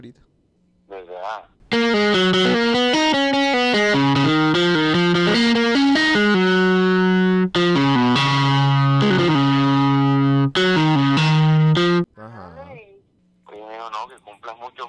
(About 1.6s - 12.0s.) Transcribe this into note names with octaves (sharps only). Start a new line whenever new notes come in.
A#3
G#3
F#3
F#3
B3
A#3
B3
D#4
C#4
C#4
B3
G#3
C#3
C#3
D#3
F3
D#3
F3
F3
G#3
A#3
A#3
C#4
D#4
G#3
F#3
F3
C#3
B2
C#3
G#3
F#3
F3
D#3
C#3
F#3
D#3
C#3
D#3
F3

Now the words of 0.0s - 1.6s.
ahorita. ¿Verdad?